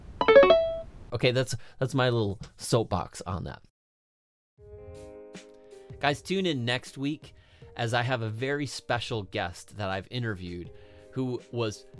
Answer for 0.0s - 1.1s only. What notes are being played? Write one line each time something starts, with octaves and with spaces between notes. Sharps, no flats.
B5
A4
C#5
F#4
E5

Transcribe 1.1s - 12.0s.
Okay, that's that's my little soapbox on that. Guys, tune in next week as I have a very special guest that I've interviewed who was